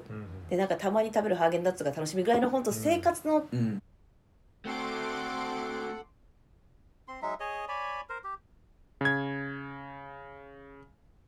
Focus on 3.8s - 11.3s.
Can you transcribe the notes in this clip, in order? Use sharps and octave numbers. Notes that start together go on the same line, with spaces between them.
A3 C4 F#4 A4 F#5 C6 D6
C4 C6
F#3 G#3 D#4 E5
G#4 C#5 D#5
C#5 D5 G#5 B5
A#4 C5
G4
C#3 G#6